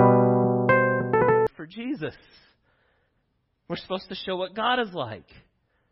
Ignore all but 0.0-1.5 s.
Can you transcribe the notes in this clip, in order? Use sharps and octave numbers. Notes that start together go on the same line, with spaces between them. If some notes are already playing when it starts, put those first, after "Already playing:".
Already playing: B2 G3 B4
C5
A4
B4
A4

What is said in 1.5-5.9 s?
for Jesus. We're supposed to show what God is like.